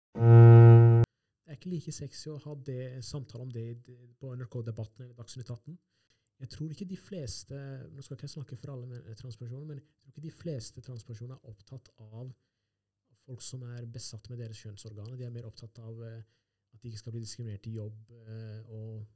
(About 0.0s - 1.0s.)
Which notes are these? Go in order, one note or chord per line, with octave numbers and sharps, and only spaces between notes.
A#2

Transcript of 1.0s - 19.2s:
Det er ikke like sexy å ha det, samtale om det på NRK-debatten eller Dagsnytt 18. Jeg tror ikke de fleste nå skal ikke jeg snakke for alle men- transpersoner, men jeg tror ikke de fleste transpersoner er opptatt av folk som er besatt med deres kjønnsorganer. De er mer opptatt av eh, at de ikke skal bli diskriminert i jobb eh, og